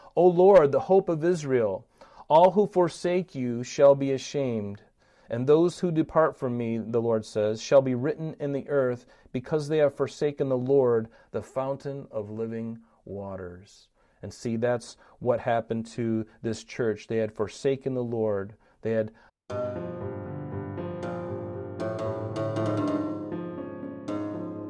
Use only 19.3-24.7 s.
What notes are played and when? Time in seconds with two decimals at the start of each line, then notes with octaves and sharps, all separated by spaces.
19.50 G2 B2
19.76 F3
20.01 G2
20.26 D3
20.52 G2
20.77 F3
21.03 A#2 F3
21.28 G2
21.53 G2
21.79 A2 F3
21.99 A2
22.05 G2
22.30 D3
22.36 A2
22.56 A2 F3
22.66 G#2
22.77 G2 F3
22.87 G#2
23.06 F3
23.32 F3
23.58 C#4
23.83 C#4
24.08 G#2 C#4
24.34 F3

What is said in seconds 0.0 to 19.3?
O Lord, the hope of Israel. All who forsake you shall be ashamed, and those who depart from me, the Lord says, shall be written in the earth, because they have forsaken the Lord, the fountain of living waters. And see, that's what happened to this church. They had forsaken the Lord, they had